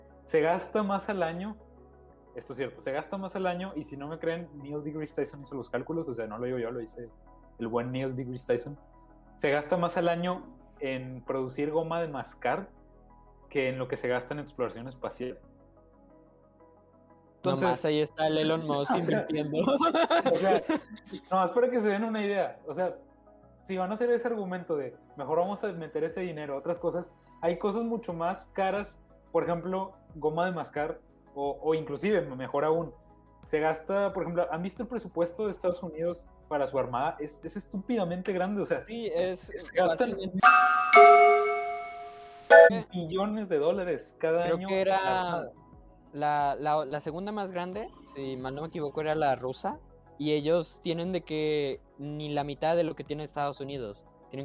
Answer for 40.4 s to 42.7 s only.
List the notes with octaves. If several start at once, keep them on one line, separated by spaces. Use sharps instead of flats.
F#5 D6 D#6 F6 G6 E7
G#4 F5 D6 E6 C#7
B4 C#5 E5 G#5 F#6 A6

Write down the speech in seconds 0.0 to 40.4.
Se gasta más al año esto es cierto, se gasta más al año y si no me creen, Neil deGrasse Tyson hizo los cálculos, o sea, no lo digo yo, lo hice el buen Neil deGrasse Tyson. Se gasta más al año en producir goma de mascar que en lo que se gasta en exploración espacial. Entonces, Nomás ahí está el Elon Musk invirtiendo. O sea, nomás para que se den una idea, o sea, si van a hacer ese argumento de mejor vamos a meter ese dinero a otras cosas, hay cosas mucho más caras, por ejemplo, goma de mascar o, inclusive, mejor aún, se gasta, por ejemplo, ¿han visto el presupuesto de Estados Unidos para su armada? Es, estúpidamente grande, o sea, sí, es, se gastan